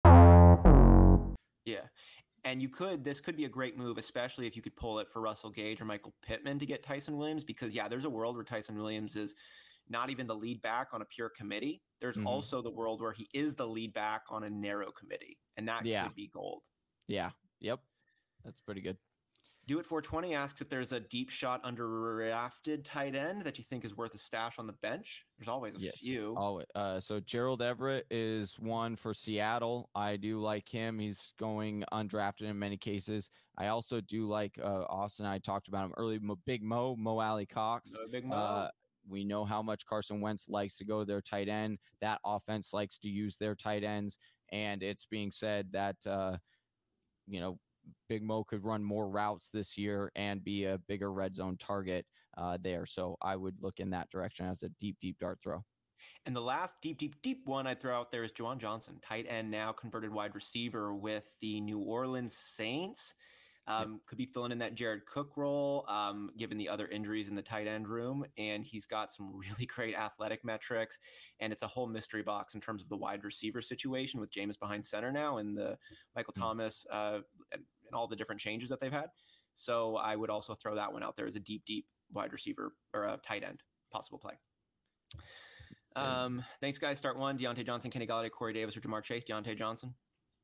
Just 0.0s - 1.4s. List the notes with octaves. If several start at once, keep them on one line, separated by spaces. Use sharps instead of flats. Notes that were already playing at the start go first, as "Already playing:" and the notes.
F2
F#1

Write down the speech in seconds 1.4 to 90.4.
Yeah. And you could, this could be a great move, especially if you could pull it for Russell Gage or Michael Pittman to get Ty'Son Williams, because, yeah, there's a world where Ty'Son Williams is not even the lead back on a pure committee. There's Mhm. also the world where he is the lead back on a narrow committee, and that Yeah. could be gold. Yeah. Yep. That's pretty good. Do it 420 asks if there's a deep shot under underdrafted tight end that you think is worth a stash on the bench. There's always a Yes. few. Always. Uh, so Gerald Everett is one for Seattle. I do like him. He's going undrafted in many cases. I also do like uh, Austin. I talked about him early. Mo- Big Mo, Mo Alie-Cox. No big Mo. Uh, we know how much Carson Wentz likes to go to their tight end. That offense likes to use their tight ends, and it's being said that uh, you know Big Mo could run more routes this year and be a bigger red zone target uh, there. So I would look in that direction as a deep, deep dart throw. And the last deep, deep, deep one I'd throw out there is Juwan Johnson, tight end now converted wide receiver with the New Orleans Saints. Um, Could be filling in that Jared Cook role, um, given the other injuries in the tight end room. And he's got some really great athletic metrics. And it's a whole mystery box in terms of the wide receiver situation with James behind center now and the Michael Mhm. Thomas uh, and, and all the different changes that they've had. So I would also throw that one out there as a deep, deep wide receiver or a tight end possible play. Um, thanks, guys. Start one: Diontae Johnson, Kenny Golladay, Corey Davis, or Ja'Marr Chase. Diontae Johnson.